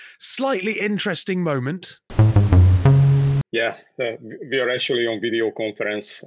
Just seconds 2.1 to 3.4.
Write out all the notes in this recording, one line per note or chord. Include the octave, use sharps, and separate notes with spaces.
A2
G#2
F#2
C#3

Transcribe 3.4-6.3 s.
Yeah, uh, we are actually on video conference.